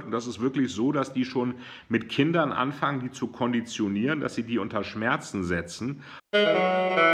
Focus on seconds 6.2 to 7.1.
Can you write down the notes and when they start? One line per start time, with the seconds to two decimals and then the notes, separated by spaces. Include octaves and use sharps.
6.33 G#3
6.45 E3
6.54 F#3
6.90 F#3
6.96 E3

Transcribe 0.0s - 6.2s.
Und das ist wirklich so, dass die schon mit Kindern anfangen, die zu konditionieren, dass sie die unter Schmerzen setzen.